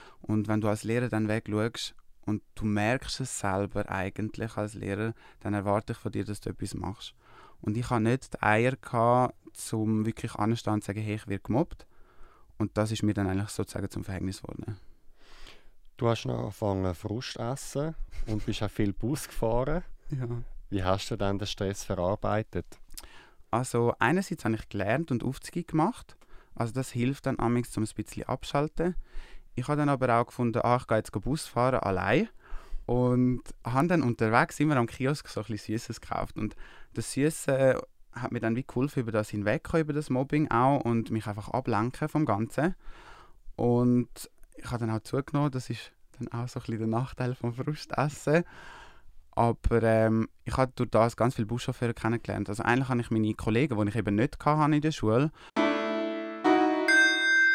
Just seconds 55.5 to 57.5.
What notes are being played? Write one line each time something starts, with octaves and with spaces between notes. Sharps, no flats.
A3 D4 E4
D#4 E4 F#4
G6 C7